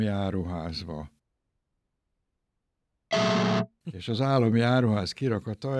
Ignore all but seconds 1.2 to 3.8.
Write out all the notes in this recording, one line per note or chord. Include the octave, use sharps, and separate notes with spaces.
A#2 F#3 A3 G#4 E5